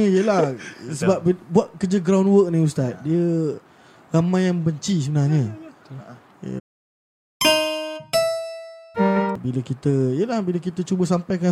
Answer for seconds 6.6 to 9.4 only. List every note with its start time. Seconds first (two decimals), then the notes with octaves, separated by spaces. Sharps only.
7.41 D#4 C6
8.14 E5
8.96 G3 A#4